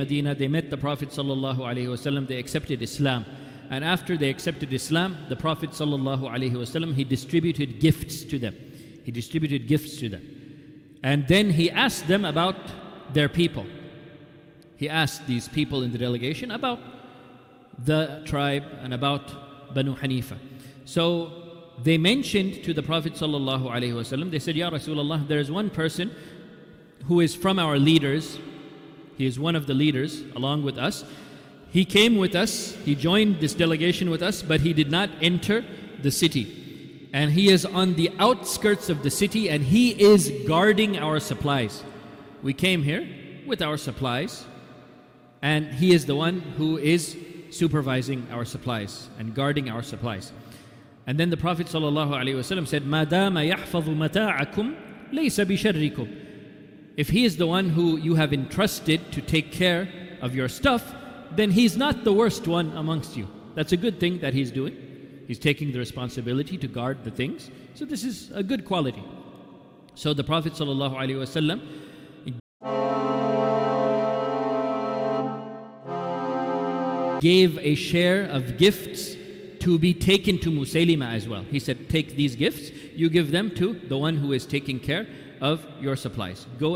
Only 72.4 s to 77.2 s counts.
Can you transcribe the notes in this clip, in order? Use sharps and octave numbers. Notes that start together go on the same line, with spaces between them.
C#3 A3 C4
C#3 F3 C4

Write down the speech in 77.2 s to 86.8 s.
gave a share of gifts to be taken to Musaylima as well. He said, Take these gifts, you give them to the one who is taking care of your supplies. Go